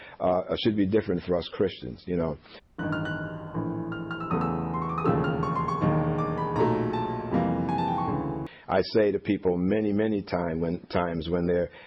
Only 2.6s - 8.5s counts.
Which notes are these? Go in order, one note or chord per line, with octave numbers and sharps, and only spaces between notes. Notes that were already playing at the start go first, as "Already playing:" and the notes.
A1 G2 D#3 F#6
F6
F#6
A#1 A2 E3
F6
F6
E6
E2 C#3 E3 A3 D#6
E6
C6
C#6
D6
D#6
E1 D#2 C#3 F3 A3 E6
F6
C#6
C6
C#6
E1 D#2 D#3
D6
B5
B1 A#2 F#3 A3 A#5
A5
F2 C3 E3 G3 A#3
G#5
A5
G5
C#6
D2 C#3 E3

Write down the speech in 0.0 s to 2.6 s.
uh, should be different for us Christians. You know,